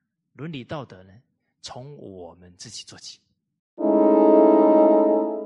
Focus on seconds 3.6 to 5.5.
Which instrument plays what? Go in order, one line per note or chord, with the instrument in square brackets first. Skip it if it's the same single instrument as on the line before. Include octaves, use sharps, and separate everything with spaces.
[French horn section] G#3 A3 C#4 D#4 E4 A4